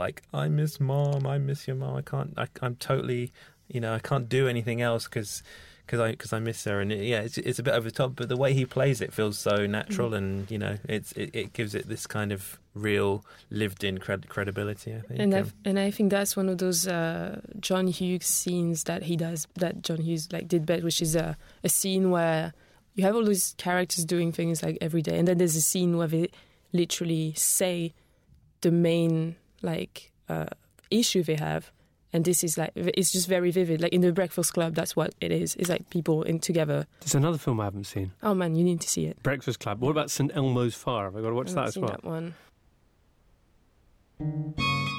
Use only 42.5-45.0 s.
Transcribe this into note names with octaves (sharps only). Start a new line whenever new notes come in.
D3 D#3
G2 C#3 A#3 C#6 D#6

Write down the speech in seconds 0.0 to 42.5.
Like I miss mom, I miss your mom. I can't. I, I'm totally. You know, I can't do anything else because because I because I miss her. And it, yeah, it's it's a bit over the top, but the way he plays it feels so natural, and you know, it's it, it gives it this kind of real lived in cred- credibility. I think. And I Um, and I think that's one of those uh, John Hughes scenes that he does that John Hughes like did best, which is a a scene where you have all these characters doing things like every day, and then there's a scene where they literally say the main like uh, issue they have. And this is like it's just very vivid. Like in the Breakfast Club, that's what it is. It's like people in together. There's another film I haven't seen. Oh man, you need to see it. Breakfast Club. What about St Elmo's Fire? Have I got to watch I that as seen well? that one.